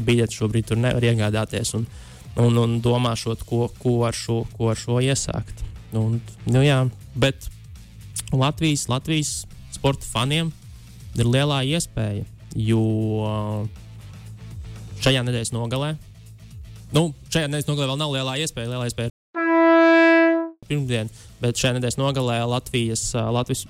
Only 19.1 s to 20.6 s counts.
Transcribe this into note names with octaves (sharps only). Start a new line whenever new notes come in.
E4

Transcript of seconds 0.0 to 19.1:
ka biļetes šobrīd tur nevar iegādāties. Un, un, un domāšot, ko, ko, ar šo, ko ar šo iesākt. Un, nu, jā, bet Latvijas, Latvijas sporta faniem ir lielā iespēja, jo šajā nedēļas nogalē Nu, šajā nedēļas nogalē vēl nav lielā iespēja. Lielā iespēja